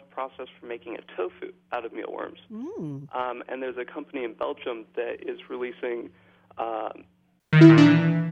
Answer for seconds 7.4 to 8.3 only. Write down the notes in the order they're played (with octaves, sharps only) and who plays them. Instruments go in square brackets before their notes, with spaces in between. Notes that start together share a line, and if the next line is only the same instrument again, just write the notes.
[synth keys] D#3
E4
A#2
D4
E3